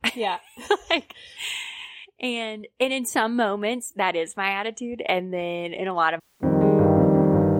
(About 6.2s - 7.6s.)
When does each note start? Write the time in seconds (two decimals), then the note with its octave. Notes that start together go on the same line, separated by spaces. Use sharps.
6.43 F2 D#3 G3
6.61 G#3
6.78 G1
6.96 F2
7.15 F2
7.33 G1